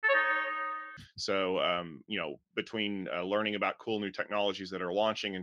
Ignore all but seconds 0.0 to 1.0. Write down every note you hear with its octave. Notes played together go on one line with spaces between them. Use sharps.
A4
C#5
D#4